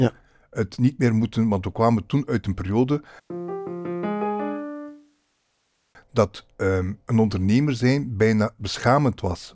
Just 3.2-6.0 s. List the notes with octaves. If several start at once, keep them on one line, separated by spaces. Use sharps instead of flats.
F3
G4
F3
F3
G#3
G#4
D4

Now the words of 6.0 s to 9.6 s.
dat ehm, een ondernemer zijn bijna beschamend was.